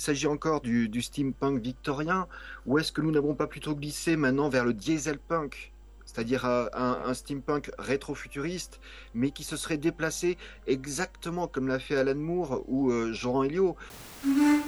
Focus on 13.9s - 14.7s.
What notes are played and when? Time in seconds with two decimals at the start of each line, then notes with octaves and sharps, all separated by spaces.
14.24 C#4
14.35 D4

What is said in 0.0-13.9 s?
s'agit encore du, steampunk victorien ou est-ce que nous n'avons pas plutôt glissé maintenant vers le dieselpunk? C'est-à-dire euh, un, un steampunk rétro-futuriste, mais qui se serait déplacé exactement comme l'a fait Alan Moore ou euh, Jean Elio